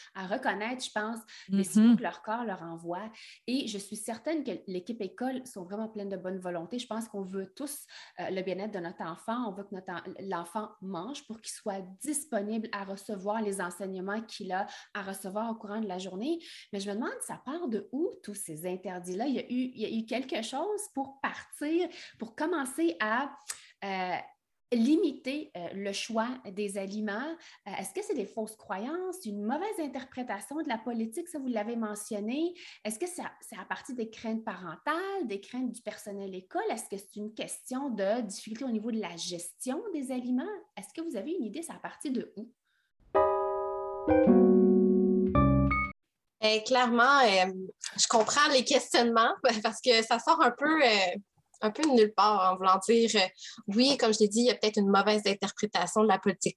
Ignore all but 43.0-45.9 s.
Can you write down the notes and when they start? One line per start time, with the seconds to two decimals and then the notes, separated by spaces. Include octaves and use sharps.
43.15 G4 C#5 D#5 G#5 B5 D#6
44.08 D#4 B4 C5 G5
44.27 G3 A#3 B3 F#4
45.35 C2 C#4 D5 D6
45.71 D#6 C#7